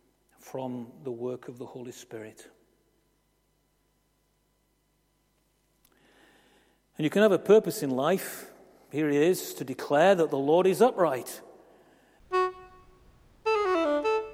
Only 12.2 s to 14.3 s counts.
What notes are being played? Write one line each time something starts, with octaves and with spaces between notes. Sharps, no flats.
F#4
A4
G#4
F#4
E4
D4
A4